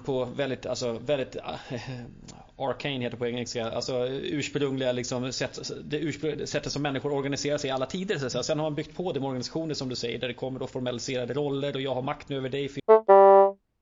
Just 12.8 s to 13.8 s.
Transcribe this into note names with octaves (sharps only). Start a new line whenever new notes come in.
A3
G3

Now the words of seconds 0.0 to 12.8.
på väldigt, alltså väldigt äh, arcane heter på engelska, alltså ursprungliga liksom sätt, det ursprungliga sättet som människor organiserar sig i alla tider. Så att Sen har man byggt på det med organisationer som du säger där det kommer då formaliserade roller och jag har makt över dig för